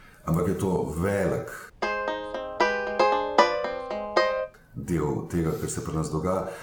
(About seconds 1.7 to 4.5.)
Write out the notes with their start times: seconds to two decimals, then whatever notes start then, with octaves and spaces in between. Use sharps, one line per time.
1.82 G#3 G#4 C5
2.08 D#4
2.34 C4
2.60 G#3 G4 B4
2.87 G#3
2.99 G#4 C5
3.12 D4
3.38 F3 B4 D5
3.64 C4
3.91 G#3
4.16 G3 C5 D#5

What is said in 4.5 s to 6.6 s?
del tega, kar se pri nas dogaja.